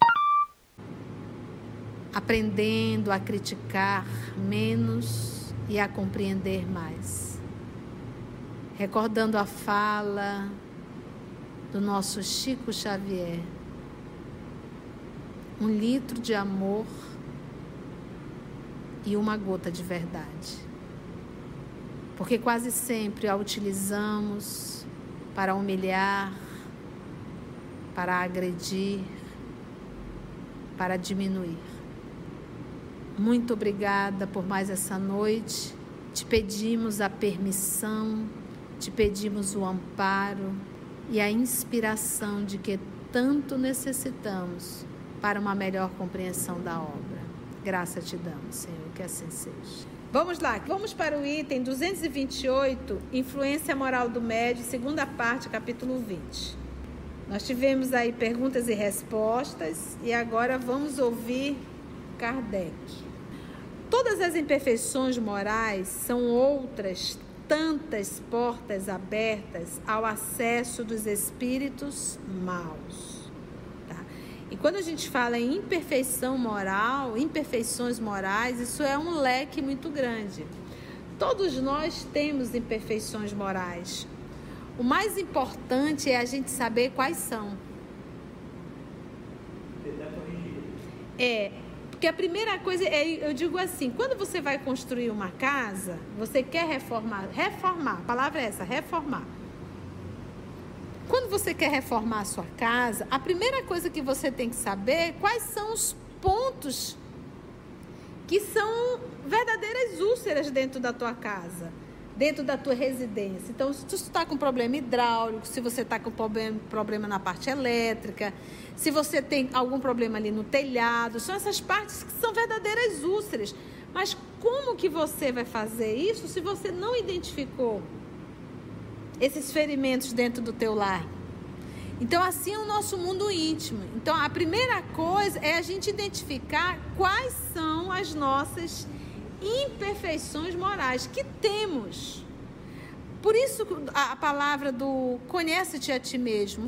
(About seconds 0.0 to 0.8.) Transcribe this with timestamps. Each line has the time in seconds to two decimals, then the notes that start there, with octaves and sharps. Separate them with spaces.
0.02 A#5
0.09 F6
0.16 D6